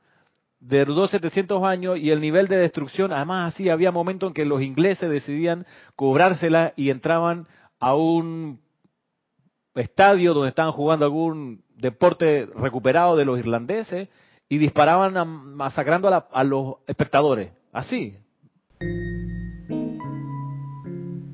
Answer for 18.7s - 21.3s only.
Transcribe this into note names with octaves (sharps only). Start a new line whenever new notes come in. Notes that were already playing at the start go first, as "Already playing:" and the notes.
A1 D#3 F3 A#6
D#3 A3 B3 D#4
C#3 B5
C#3 F3